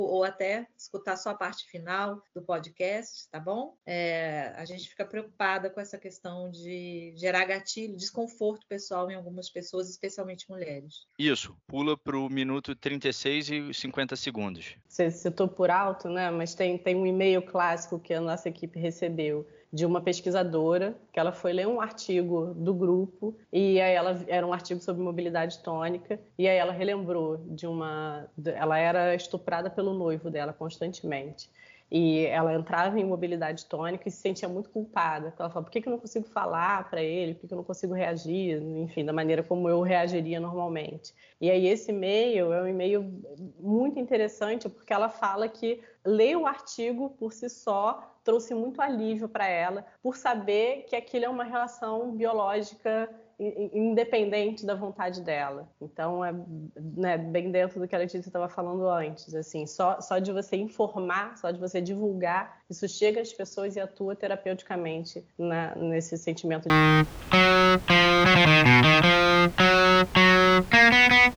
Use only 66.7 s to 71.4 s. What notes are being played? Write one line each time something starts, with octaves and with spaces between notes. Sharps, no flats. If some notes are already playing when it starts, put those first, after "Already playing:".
Already playing: D#3
F#3
F3
F#3
F3
D#3
B2
D#3
F3
F#3
F#3
A#3
B3
B3